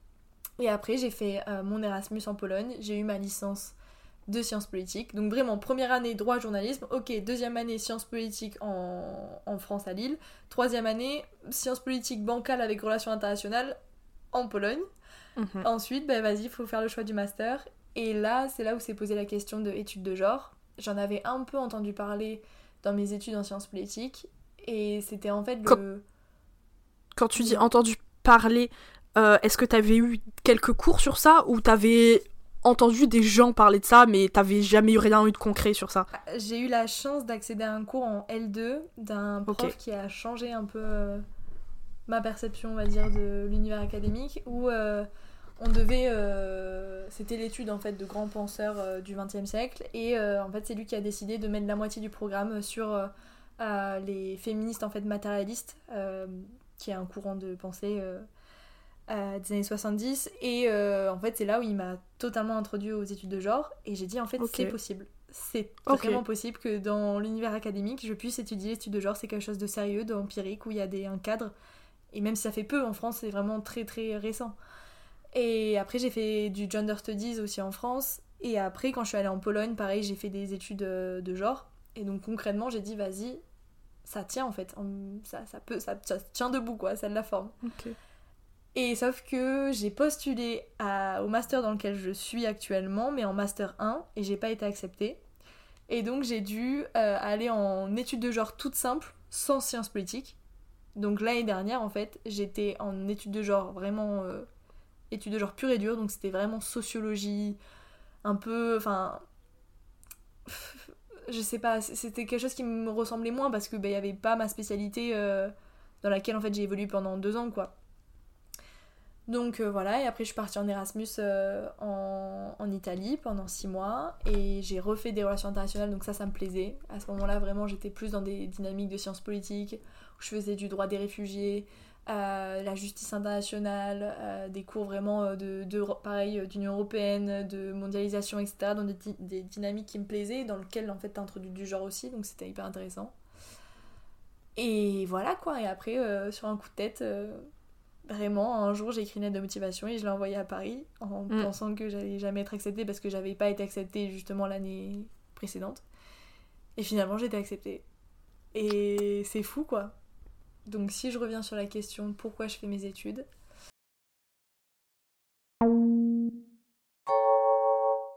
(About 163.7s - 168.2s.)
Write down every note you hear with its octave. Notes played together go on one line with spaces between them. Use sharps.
A#3
A4 C#5 G5 A#5 C#6